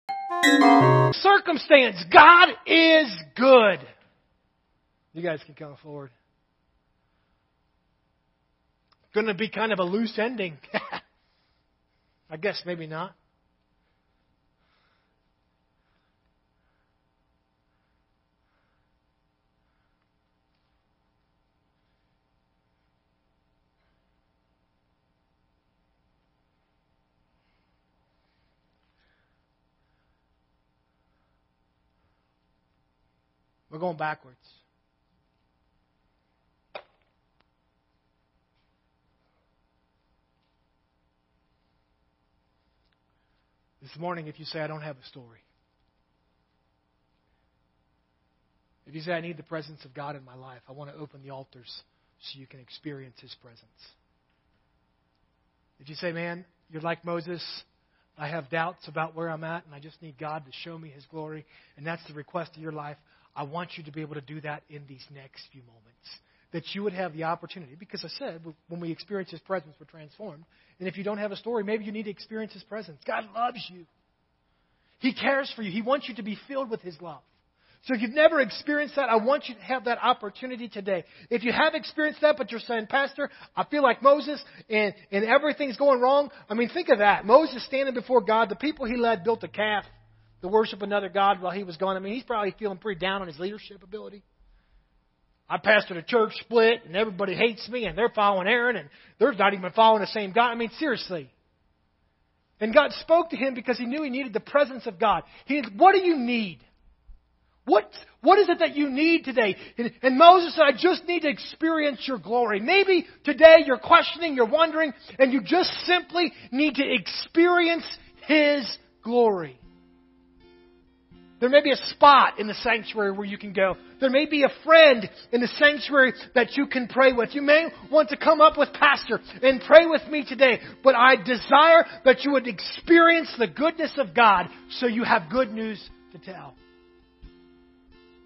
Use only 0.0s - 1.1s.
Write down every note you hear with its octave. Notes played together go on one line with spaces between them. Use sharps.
G5
F4
C#4 D4 B4 G#6 A#6 B6
A#3 B3 G#4 A#5 C6
C3 D#4 F#4 G#4 C#5